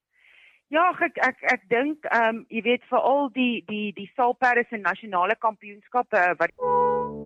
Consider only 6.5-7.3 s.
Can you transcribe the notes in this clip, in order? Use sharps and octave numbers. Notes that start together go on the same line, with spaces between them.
D2 D3 A3 G#4 B4